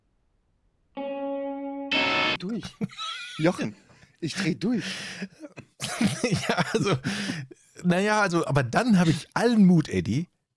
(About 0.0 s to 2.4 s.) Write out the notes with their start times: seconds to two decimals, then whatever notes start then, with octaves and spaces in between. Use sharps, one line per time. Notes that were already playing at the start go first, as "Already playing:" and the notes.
0.97 C#4
1.93 A#2 C#4 D#4 F#4 A4